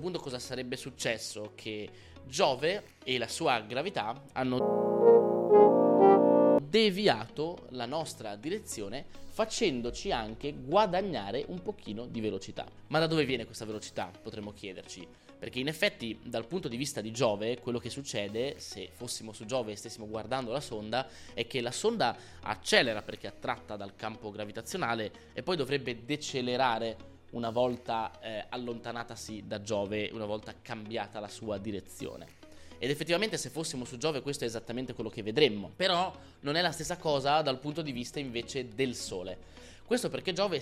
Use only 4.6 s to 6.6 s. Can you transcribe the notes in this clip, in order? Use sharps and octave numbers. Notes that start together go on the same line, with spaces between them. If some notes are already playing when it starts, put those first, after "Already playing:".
Already playing: A#2 F3 G#3
A#3 A#4
C3 F3 G#3 A#3 D4 G#4
G3 G4